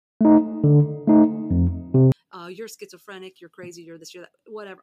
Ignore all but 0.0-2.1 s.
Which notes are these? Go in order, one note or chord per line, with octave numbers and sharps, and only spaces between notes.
A3 D#4
D3
A3 D#4
F2
C3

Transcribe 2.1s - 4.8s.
Uh, you're schizophrenic. You're crazy. You're this. You're that. Whatever.